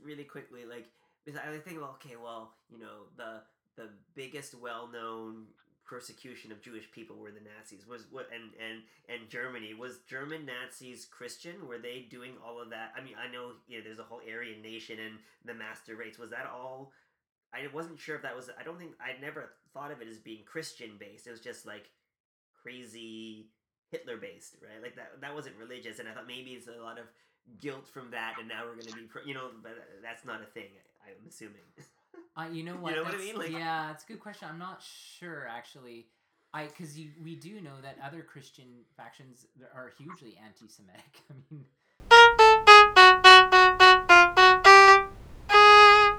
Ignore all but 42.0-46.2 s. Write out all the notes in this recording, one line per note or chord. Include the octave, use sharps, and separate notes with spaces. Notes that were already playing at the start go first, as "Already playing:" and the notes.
A#4
A4
G#4
F#4
F#4
F#4
F#4
F4
F#4
G4
G#4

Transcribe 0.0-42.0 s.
really quickly, like because I think well, okay, well, you know, the the biggest well known persecution of Jewish people were the Nazis. Was what and and and Germany was German Nazis Christian? Were they doing all of that? I mean, I know you know there's a whole Aryan nation and the master race. Was that all? I wasn't sure if that was. I don't think I'd never thought of it as being Christian based. It was just like crazy Hitler based, right? Like that that wasn't religious, and I thought maybe it's a lot of guilt from that, and now we're gonna be, you know, but that's not a thing. I, I'm assuming. Uh, you know what? you know what I mean? Like- yeah, it's a good question. I'm not sure actually. I because we do know that other Christian factions are hugely anti-Semitic. I mean,